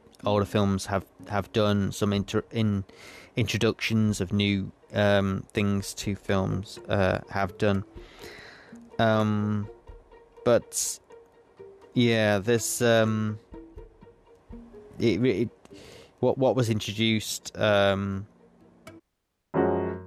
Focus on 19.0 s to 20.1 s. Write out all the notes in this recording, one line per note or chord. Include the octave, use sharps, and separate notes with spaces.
F#2 F3 G#3 C#4 F#4